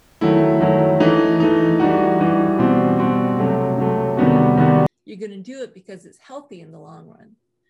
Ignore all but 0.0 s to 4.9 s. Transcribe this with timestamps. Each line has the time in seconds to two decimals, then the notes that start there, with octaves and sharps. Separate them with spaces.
0.21 D#3 F#3 A3 E4
0.61 D#3 F#3 A3 E4
1.00 E3 A3 D#4
1.40 E3 A3 D#4
1.80 E3 G3 D#4 F#4
2.20 E3 G3 D#4 F#4
2.59 B2 G3 C4 F#4
2.99 B2 G3 C4 F#4
3.39 C3 F#3 A3
3.78 C3 F#3 A3
4.17 C3 D#3 G3 B3 F#4
4.57 C3 D#3 G3 B3 F#4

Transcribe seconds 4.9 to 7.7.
you're going to do it because it's healthy in the long run,